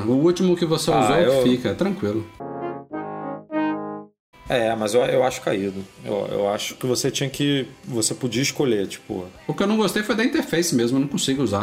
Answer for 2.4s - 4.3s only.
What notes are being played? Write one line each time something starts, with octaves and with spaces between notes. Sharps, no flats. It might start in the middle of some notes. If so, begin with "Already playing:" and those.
Already playing: F2 C#3 A#3
F4
G#1 G#2 D#3 G#3 D#4
C#4
G#2 D#3 G#3 D#4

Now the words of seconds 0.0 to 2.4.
O último que você Ah, usou eu- fica, tranquilo.